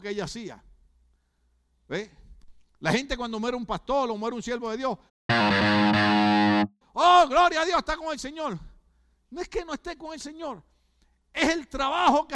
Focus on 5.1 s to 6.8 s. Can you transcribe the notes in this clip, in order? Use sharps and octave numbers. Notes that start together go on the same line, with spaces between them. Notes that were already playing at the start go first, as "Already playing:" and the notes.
A#2
G#2
G2
G#2
G#2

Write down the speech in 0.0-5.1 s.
que ella hacía. ¿Ve? La gente cuando muere un pastor o muere un siervo de Dios,